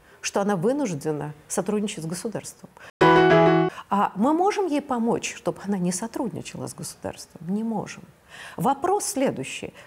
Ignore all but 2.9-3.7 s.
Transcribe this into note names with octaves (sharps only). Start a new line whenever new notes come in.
E3 F#4 B4
F#4
E3 E4 G#4
F#4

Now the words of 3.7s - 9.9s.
А мы можем ей помочь, чтобы она не сотрудничала с государством? Не можем. Вопрос следующий.